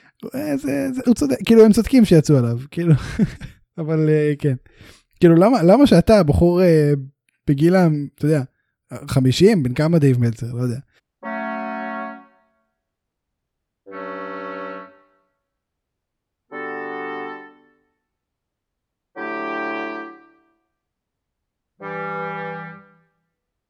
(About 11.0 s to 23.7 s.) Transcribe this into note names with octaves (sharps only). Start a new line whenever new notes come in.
F#3 A3 C#4
G2 F#3 A3 C#4
D3 G3 B3 F#4 A4
D3 F#3 A3 E4 G4
G2 E3 G3